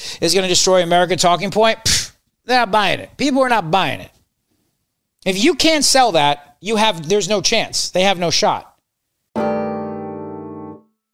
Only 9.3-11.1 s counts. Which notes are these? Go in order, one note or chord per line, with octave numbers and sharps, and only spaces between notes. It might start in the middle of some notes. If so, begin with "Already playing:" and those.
G2 D#3 A3 G4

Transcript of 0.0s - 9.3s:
is going to destroy America talking point, pff, they're not buying it. People are not buying it. If you can't sell that, you have there's no chance. They have no shot.